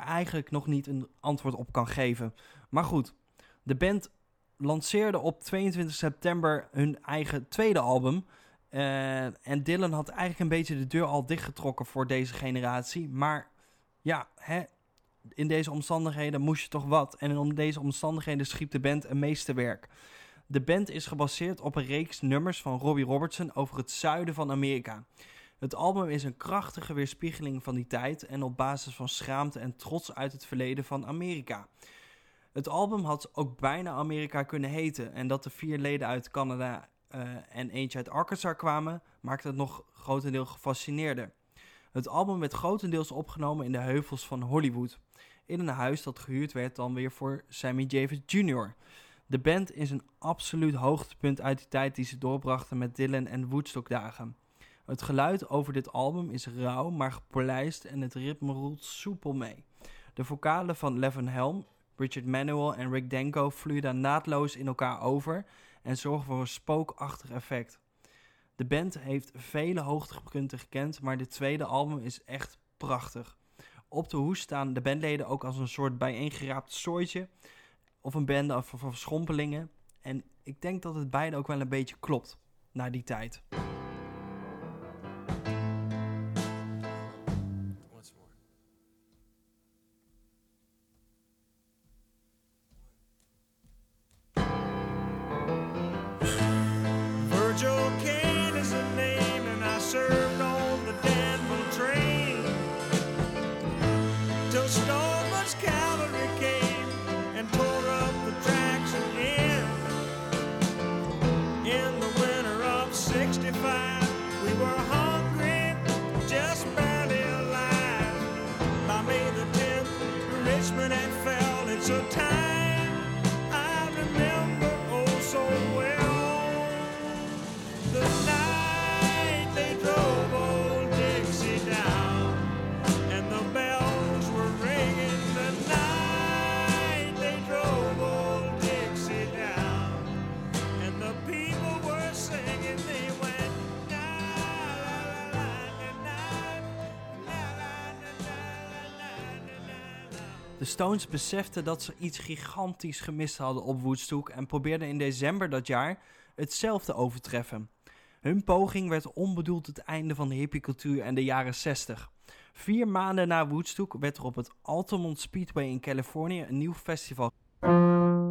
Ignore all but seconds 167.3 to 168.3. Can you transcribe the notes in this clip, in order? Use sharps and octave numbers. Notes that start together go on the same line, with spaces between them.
F3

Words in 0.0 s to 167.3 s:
eigenlijk nog niet een antwoord op kan geven. Maar goed, de band lanceerde op 22 september hun eigen tweede album. Uh, en Dylan had eigenlijk een beetje de deur al dichtgetrokken voor deze generatie. Maar ja, hè, in deze omstandigheden moest je toch wat. En om deze omstandigheden schiep de band een meesterwerk. De band is gebaseerd op een reeks nummers van Robbie Robertson over het zuiden van Amerika. Het album is een krachtige weerspiegeling van die tijd en op basis van schaamte en trots uit het verleden van Amerika. Het album had ook bijna Amerika kunnen heten en dat de vier leden uit Canada uh, en eentje uit Arkansas kwamen, maakte het nog grotendeels gefascineerder. Het album werd grotendeels opgenomen in de heuvels van Hollywood, in een huis dat gehuurd werd dan weer voor Sammy Davis Jr. De band is een absoluut hoogtepunt uit die tijd die ze doorbrachten met Dylan en Woodstock dagen. Het geluid over dit album is rauw, maar gepolijst en het ritme roelt soepel mee. De vocalen van Levin Helm, Richard Manuel en Rick Denko vloeien naadloos in elkaar over en zorgen voor een spookachtig effect. De band heeft vele hoogtepunten gekend, maar dit tweede album is echt prachtig. Op de hoes staan de bandleden ook als een soort bijeengeraapt soortje of een bende van verschrompelingen. En ik denk dat het beide ook wel een beetje klopt naar die tijd. Stones beseften dat ze iets gigantisch gemist hadden op Woodstock en probeerden in december dat jaar hetzelfde overtreffen. Hun poging werd onbedoeld het einde van de hippiecultuur en de jaren 60. Vier maanden na Woodstock werd er op het Altamont Speedway in Californië een nieuw festival